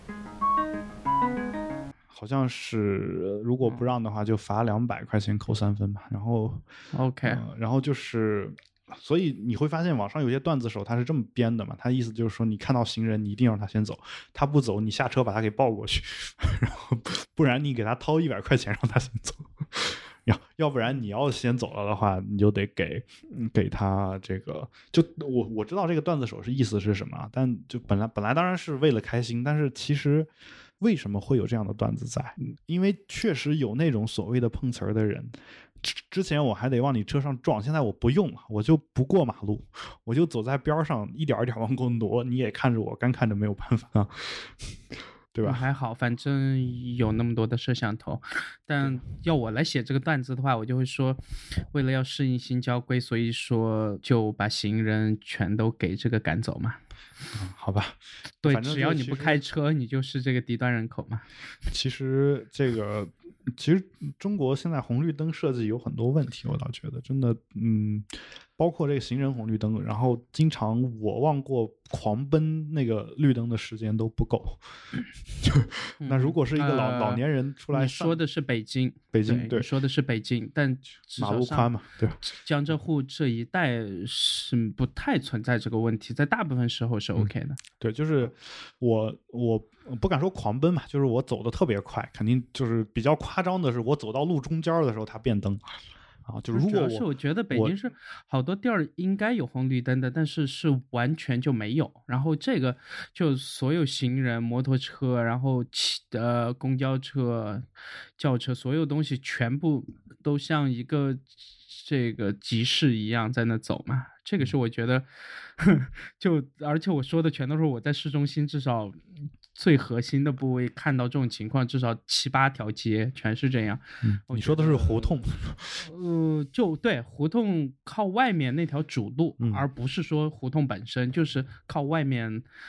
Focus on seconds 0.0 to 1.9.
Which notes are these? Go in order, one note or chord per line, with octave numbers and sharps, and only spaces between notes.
G#3
G#2
G#2 C#6
D#4
G#3
G#2
C#3 B5
B3
G#3
D#4
C#3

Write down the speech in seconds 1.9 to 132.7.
好像是如果不让的话，就罚两百块钱，扣三分吧。然后，OK，然后就是，所以你会发现网上有些段子手他是这么编的嘛？他意思就是说，你看到行人，你一定让他先走，他不走，你下车把他给抱过去，然后不然你给他掏一百块钱让他先走。要要不然你要先走了的话，你就得给给他这个。就我我知道这个段子手是意思是什么，但就本来本来当然是为了开心，但是其实为什么会有这样的段子在？因为确实有那种所谓的碰瓷儿的人。之之前我还得往你车上撞，现在我不用了，我就不过马路，我就走在边上，一点一点往过挪。你也看着我，干看着没有办法。对吧？还好，反正有那么多的摄像头。但要我来写这个段子的话，我就会说，为了要适应新交规，所以说就把行人全都给这个赶走嘛。好吧。对，只要你不开车，你就是这个低端人口嘛。其实这个，其实中国现在红绿灯设计有很多问题，我倒觉得真的，嗯。包括这个行人红绿灯，然后经常我望过狂奔那个绿灯的时间都不够。就那如果是一个老老年人出来，说的是北京，北京对，说的是北京，但马路宽嘛，对吧？江浙沪这一带是不太存在这个问题，在大部分时候是 OK 的。对，就是我我不敢说狂奔嘛，就是我走的特别快，肯定就是比较夸张的是，我走到路中间的时候，它变灯。啊，就是主要是我觉得北京是好多地儿应该有红绿灯的，但是是完全就没有。然后这个就所有行人、摩托车，然后骑呃公交车、轿车，所有东西全部都像一个这个集市一样在那走嘛。这个是我觉得，就而且我说的全都是我在市中心至少。最核心的部位看到这种情况，至少七八条街全是这样。你说的是胡同？呃，就对，胡同靠外面那条主路，而不是说胡同本身就是靠外面